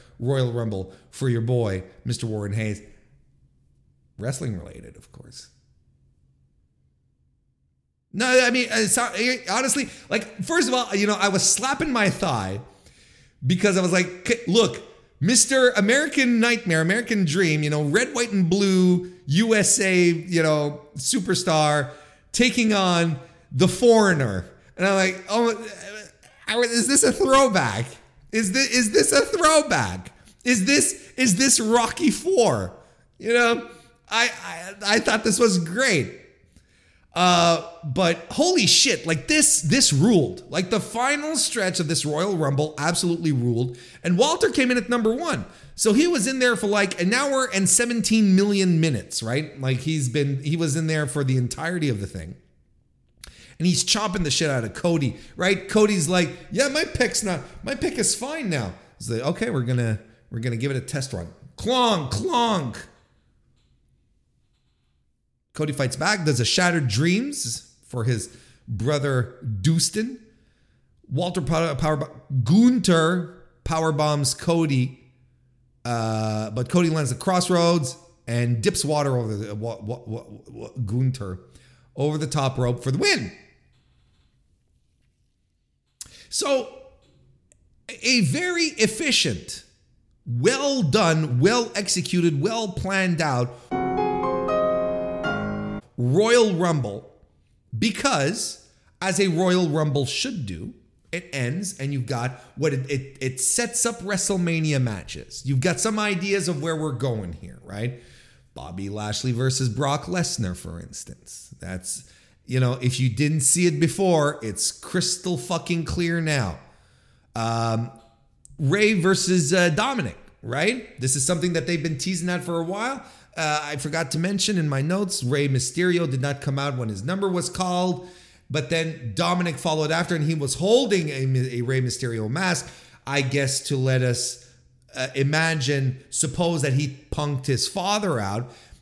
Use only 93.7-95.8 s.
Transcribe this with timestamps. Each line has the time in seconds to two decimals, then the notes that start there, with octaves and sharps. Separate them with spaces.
93.71 F#1 F2 C3 F#4 F#5
93.97 G#4 G#5
94.22 C5 C6
94.48 D#5 D#6
95.24 G#1 G#2 D#3 F5 F6